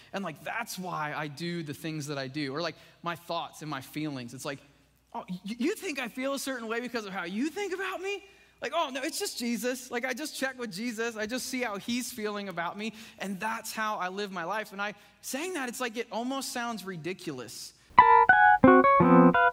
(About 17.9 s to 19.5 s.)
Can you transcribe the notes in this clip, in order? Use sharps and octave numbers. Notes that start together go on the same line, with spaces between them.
A#4 A5 B5
F#5 G#5
C4 F#4
C#5
F3 B3 C4
B4 F5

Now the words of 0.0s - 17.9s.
And like, that's why I do the things that I do. Or like my thoughts and my feelings. It's like, oh, you think I feel a certain way because of how you think about me? Like, oh, no, it's just Jesus. Like, I just check with Jesus. I just see how he's feeling about me. And that's how I live my life. And I, saying that, it's like it almost sounds ridiculous